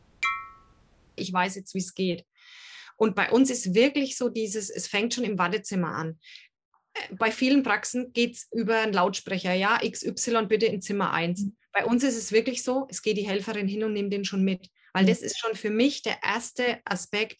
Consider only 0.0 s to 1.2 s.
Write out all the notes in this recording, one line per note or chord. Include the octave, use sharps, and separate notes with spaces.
C#6 E6 A#6 C7 D7